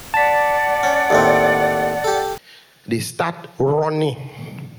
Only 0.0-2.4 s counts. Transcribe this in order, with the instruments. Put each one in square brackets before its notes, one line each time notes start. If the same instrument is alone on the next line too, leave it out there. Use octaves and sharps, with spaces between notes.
[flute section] D5 F#5 [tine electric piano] A5 B6
[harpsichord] C#4
D#2 A2 C4
G4 A4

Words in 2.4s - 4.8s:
they start running